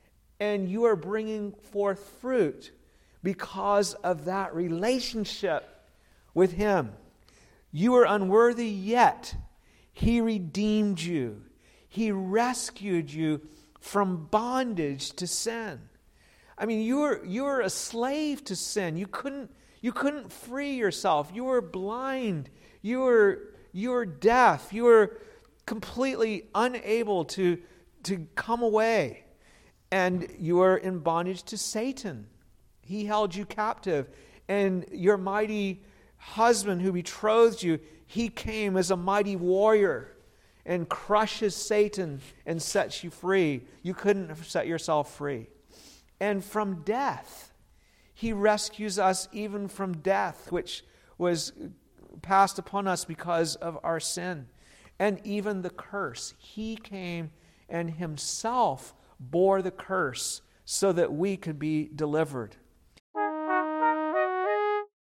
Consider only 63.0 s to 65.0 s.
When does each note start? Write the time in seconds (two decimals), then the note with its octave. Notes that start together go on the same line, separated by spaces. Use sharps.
63.16 D#4 G#4
63.49 F#4
63.81 A#4
64.13 F#4 D#5
64.45 G#4 D#5